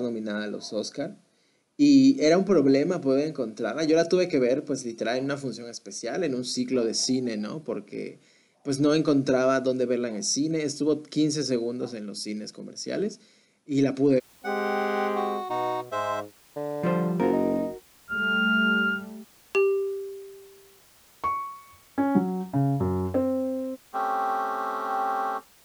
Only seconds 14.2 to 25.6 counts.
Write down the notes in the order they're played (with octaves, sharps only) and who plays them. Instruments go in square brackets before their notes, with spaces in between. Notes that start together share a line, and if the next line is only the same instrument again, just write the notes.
[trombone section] G#3 C4 G4 [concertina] F#5
[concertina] F#4
[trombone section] B2 [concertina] D#4 F#4
[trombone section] G#2 [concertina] G#3 C5 E5
[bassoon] D3
[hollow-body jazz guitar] F3 G3 C5
[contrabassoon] F#1 [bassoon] F3 [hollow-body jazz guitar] F#4 A#4
[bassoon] D#4
[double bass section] G3 A3 [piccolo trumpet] F6
[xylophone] G4
[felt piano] C#6
C#4
F#3
C#3
F#2
C4
[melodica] A3 C4 C#4 G4